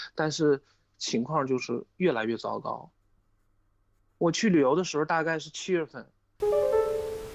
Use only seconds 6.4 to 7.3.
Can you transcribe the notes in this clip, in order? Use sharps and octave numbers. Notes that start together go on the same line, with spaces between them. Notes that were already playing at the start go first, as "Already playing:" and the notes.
G#4
D5
C5
A4